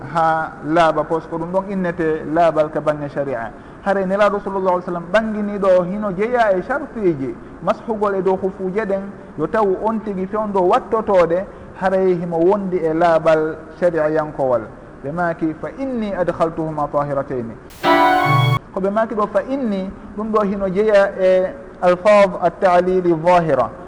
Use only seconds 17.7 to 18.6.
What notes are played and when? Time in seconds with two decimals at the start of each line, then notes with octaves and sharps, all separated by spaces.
17.83 D4 E4 F4 G4 F#5 G5 B5
18.22 B2 D3 C#6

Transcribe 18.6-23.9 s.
koɓe maaki ɗo fa inni ɗum ɗo hino jeeya e alfad altalili zahira.